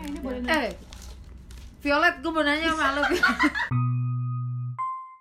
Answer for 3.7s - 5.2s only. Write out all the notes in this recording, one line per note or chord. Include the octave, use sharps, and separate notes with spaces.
B2 D#6
C6